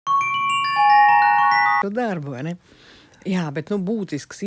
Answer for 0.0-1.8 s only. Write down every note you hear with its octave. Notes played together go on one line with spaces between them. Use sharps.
C#6
D7
F#7
F7
A6
G#5
A#6
A#5
F#6
C#6
B6
D#6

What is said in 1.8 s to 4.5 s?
šo darbu? Jā, bet nu, būtiskas